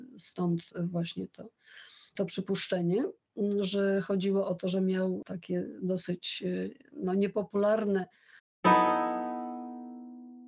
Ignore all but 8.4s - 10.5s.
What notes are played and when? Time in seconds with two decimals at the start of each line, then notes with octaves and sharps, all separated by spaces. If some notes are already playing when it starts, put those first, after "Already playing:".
8.64 B3 D#4 E4 A4